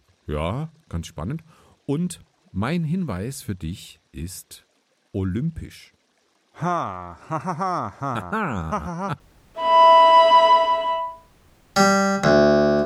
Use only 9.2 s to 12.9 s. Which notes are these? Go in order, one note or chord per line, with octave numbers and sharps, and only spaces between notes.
E5 B5
G3
D2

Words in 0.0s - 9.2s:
ja, ganz spannend. Und mein Hinweis für dich ist olympisch. Ha, ha, ha, ha, ha.